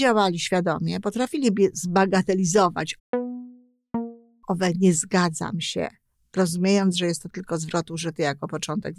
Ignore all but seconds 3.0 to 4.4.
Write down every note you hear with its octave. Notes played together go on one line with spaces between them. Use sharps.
B3
A#3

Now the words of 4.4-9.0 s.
owe nie zgadzam się, rozumiejąc, że jest to tylko zwrot użyty jako początek